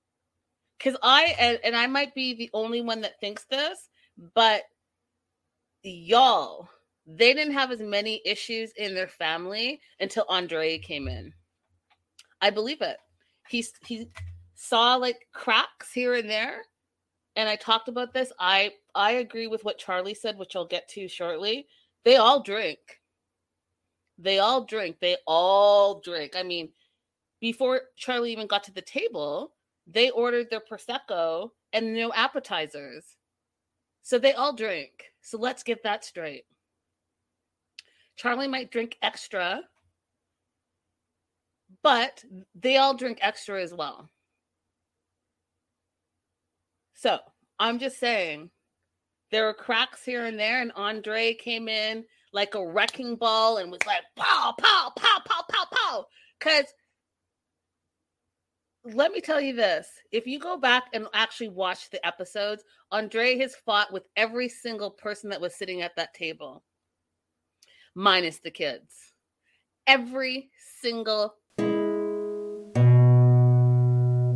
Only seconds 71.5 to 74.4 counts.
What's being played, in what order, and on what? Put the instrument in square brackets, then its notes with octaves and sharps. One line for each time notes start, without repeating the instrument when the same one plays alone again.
[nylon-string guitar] G#3 E4
B2